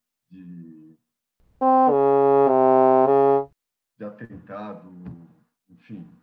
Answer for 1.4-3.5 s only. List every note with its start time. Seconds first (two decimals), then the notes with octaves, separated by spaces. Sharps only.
1.62 C4
1.91 C#3
2.48 C3
3.07 C#3